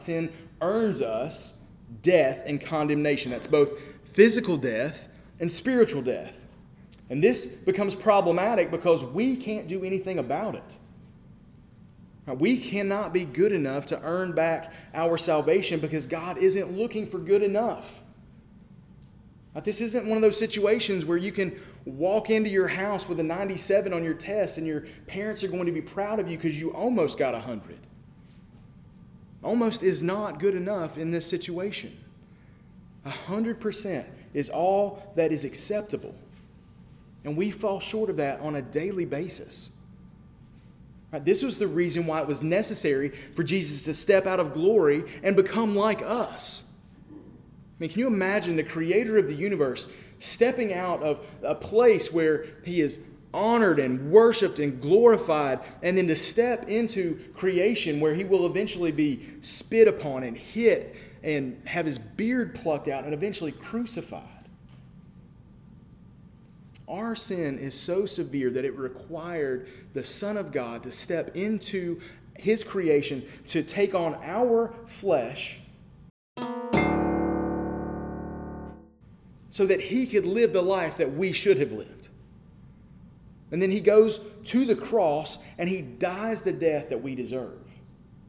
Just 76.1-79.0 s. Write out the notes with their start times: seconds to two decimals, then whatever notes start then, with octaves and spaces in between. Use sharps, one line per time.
76.37 A#3 B3
76.73 D1 D3 E3 A5 D6 C7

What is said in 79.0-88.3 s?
so that he could live the life that we should have lived. And then he goes to the cross and he dies the death that we deserve.